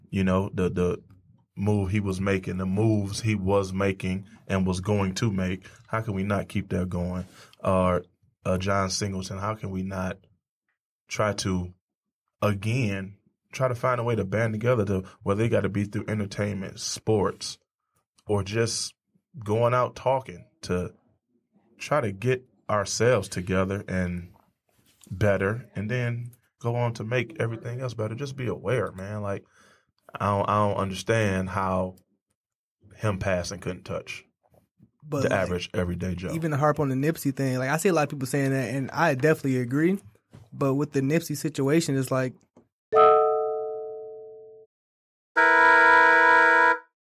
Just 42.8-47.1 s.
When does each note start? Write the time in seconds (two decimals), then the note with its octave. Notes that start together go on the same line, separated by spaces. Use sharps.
42.92 A4 D#5 E5 F#5 D#6 E6
45.36 E4 A#4 B4